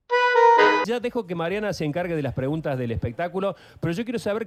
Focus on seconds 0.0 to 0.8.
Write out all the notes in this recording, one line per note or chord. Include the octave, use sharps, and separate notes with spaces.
B4
A#4
D#4 G#4 B4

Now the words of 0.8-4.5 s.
Ya dejo que Mariana se encargue de las preguntas del espectáculo, pero yo quiero saber